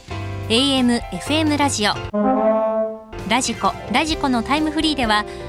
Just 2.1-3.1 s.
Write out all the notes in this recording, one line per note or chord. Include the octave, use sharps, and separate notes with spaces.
G#3
C4
A3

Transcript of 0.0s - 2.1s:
AM、FM ラジオ、